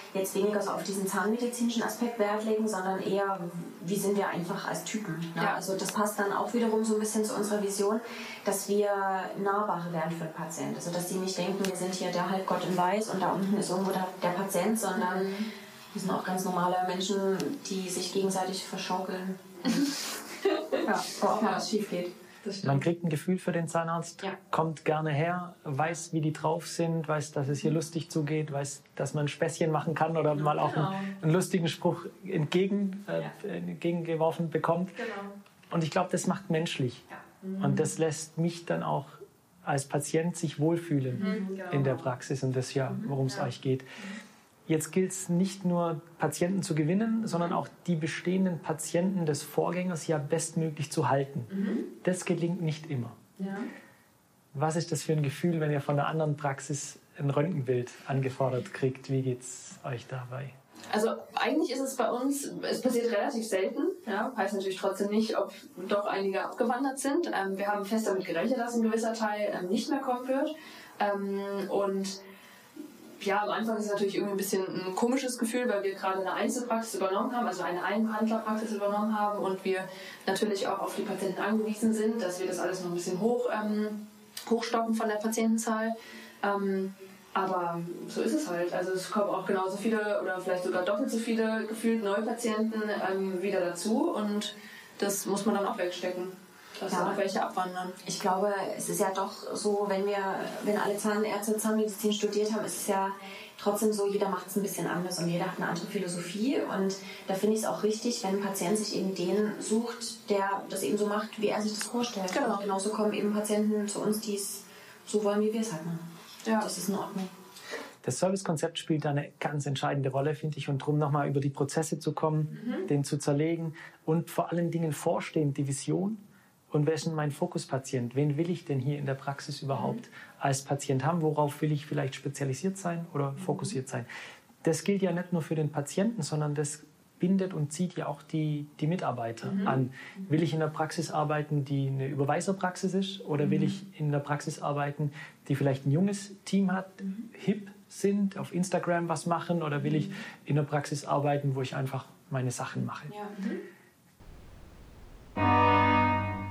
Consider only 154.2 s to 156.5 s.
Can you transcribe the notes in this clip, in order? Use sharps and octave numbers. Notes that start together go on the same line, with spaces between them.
G2 B3 D4 D#4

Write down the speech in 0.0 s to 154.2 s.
jetzt weniger so auf diesen zahnmedizinischen Aspekt Wert legen, sondern eher, wie sind wir einfach als Typen. Ne? Ja. Also das passt dann auch wiederum so ein bisschen zu unserer Vision, dass wir Nahbare werden für den Patienten. Also dass die nicht denken, wir sind hier der Halbgott in Weiß und da unten ist irgendwo der, der Patient, sondern mhm. wir sind auch ganz normale Menschen, die sich gegenseitig verschaukeln. ja, was schief geht. Man kriegt ein Gefühl für den Zahnarzt, ja. kommt gerne her, weiß, wie die drauf sind, weiß, dass es hier lustig zugeht, weiß, dass man Späßchen machen kann oder ja, mal auch genau. einen, einen, lustigen Spruch entgegen, äh, entgegengeworfen bekommt. Genau. Und ich glaube, das macht menschlich. Mhm. Und das lässt mich dann auch als Patient sich wohlfühlen mhm, genau. in der Praxis und das ja, worum es euch geht. Jetzt gilt es nicht nur, Patienten zu gewinnen, sondern auch die bestehenden Patienten des Vorgängers ja bestmöglich zu halten. Mhm. Das gelingt nicht immer. Ja. Was ist das für ein Gefühl, wenn ihr von einer anderen Praxis ein Röntgenbild angefordert kriegt? Wie geht es euch dabei? Also eigentlich ist es bei uns, es passiert relativ selten. Ja, heißt natürlich trotzdem nicht, ob doch einige abgewandert sind. Ähm, wir haben fest damit gerechnet, dass ein gewisser Teil ähm, nicht mehr kommen wird. Ähm, und ja, am Anfang ist es natürlich irgendwie ein bisschen ein komisches Gefühl, weil wir gerade eine Einzelpraxis übernommen haben, also eine Einbehandlerpraxis übernommen haben und wir natürlich auch auf die Patienten angewiesen sind, dass wir das alles noch ein bisschen hoch, ähm, hochstocken von der Patientenzahl. Ähm, aber so ist es halt. Also es kommen auch genauso viele oder vielleicht sogar doppelt so viele gefühlt Neupatienten ähm, wieder dazu und das muss man dann auch wegstecken dass ja. noch welche abwandern. Ich glaube, es ist ja doch so, wenn wir, wenn alle Zahnärzte Zahnmedizin studiert haben, ist es ja trotzdem so, jeder macht es ein bisschen anders und jeder hat eine andere Philosophie. Und da finde ich es auch richtig, wenn ein Patient sich eben den sucht, der das eben so macht, wie er sich das vorstellt. Genau. Und genauso kommen eben Patienten zu uns, die es so wollen, wie wir es halt machen. Ja. Das ist in Ordnung. Das Servicekonzept spielt da eine ganz entscheidende Rolle, finde ich. Und darum nochmal über die Prozesse zu kommen, mhm. den zu zerlegen und vor allen Dingen vorstehend die Vision und wer ist denn mein Fokuspatient? Wen will ich denn hier in der Praxis überhaupt mhm. als Patient haben? Worauf will ich vielleicht spezialisiert sein oder mhm. fokussiert sein? Das gilt ja nicht nur für den Patienten, sondern das bindet und zieht ja auch die, die Mitarbeiter mhm. an. Will ich in der Praxis arbeiten, die eine Überweiserpraxis ist? Oder mhm. will ich in der Praxis arbeiten, die vielleicht ein junges Team hat, mhm. hip sind, auf Instagram was machen? Oder will ich mhm. in der Praxis arbeiten, wo ich einfach meine Sachen mache? Ja.